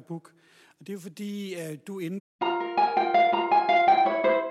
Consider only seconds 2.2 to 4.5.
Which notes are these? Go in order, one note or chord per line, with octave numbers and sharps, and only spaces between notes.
F4 A#5
A#4
A#4 G#5
F4 G5
A#4 F5
F4 A#5
F4 G#5
F4 F5
E4 G5
E4 C#5
E4 C5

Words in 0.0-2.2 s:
Buk. Og det er jo fordi, at du er inde